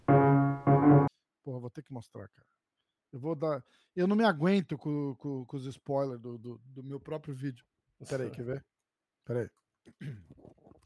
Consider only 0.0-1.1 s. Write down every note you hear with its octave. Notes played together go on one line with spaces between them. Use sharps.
C#3
C#3
D3
C#3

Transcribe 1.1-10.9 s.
Porra, vou ter que mostrar, cara. Eu vou dar. Eu não me aguento com, com, com os spoilers do, do, do meu próprio vídeo. Peraí, quer ver? Peraí.